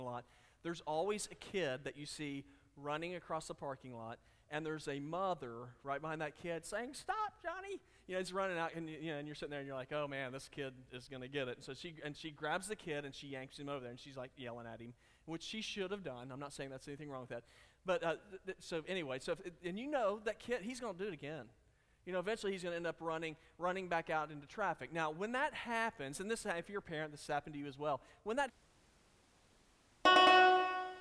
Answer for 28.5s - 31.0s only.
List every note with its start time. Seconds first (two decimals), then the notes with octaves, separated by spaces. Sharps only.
30.05 F#4
30.16 F#4
30.27 F#4